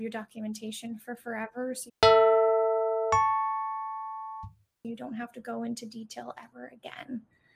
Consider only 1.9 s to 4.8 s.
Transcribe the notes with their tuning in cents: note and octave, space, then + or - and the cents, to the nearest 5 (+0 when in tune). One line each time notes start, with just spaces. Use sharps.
A4 +25 E5 +5
A5 +0 C#6 +0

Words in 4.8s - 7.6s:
you don't have to go into detail ever again